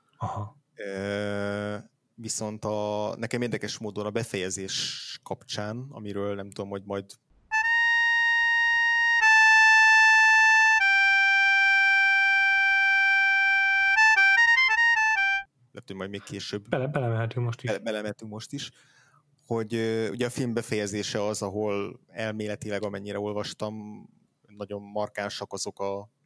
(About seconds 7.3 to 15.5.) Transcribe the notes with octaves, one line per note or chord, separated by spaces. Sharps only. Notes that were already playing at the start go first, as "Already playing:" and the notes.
A5
A#5
A5
G5
A5
G5
A#5
A#5
C6
A5
A#5
A5
G5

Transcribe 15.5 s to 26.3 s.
lehet, hogy majd még később. Bele, belemehetünk most is. Bele, belemehetünk most is hogy ugye a film befejezése az, ahol elméletileg, amennyire olvastam, nagyon markánsak azok a